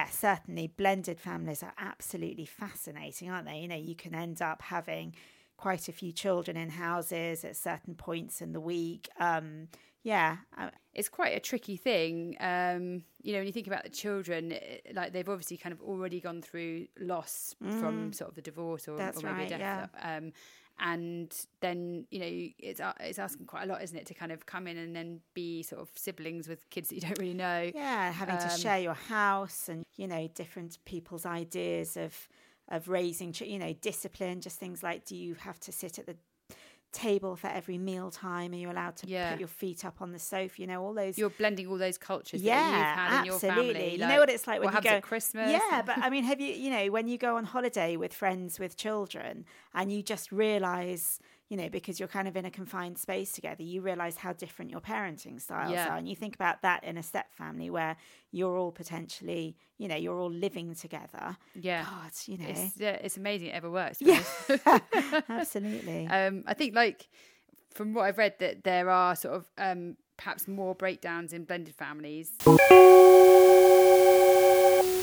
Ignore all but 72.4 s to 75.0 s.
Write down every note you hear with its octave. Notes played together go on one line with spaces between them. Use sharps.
D#3 C#4 E4
C#5 G5
F#4